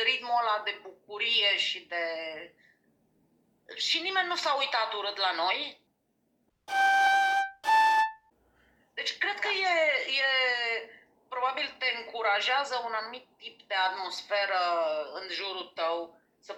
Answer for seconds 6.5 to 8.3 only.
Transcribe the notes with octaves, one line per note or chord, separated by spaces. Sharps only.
G5
A5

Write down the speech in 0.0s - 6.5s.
ritmul ăla de bucurie și de... Și nimeni nu s-a uitat urât la noi.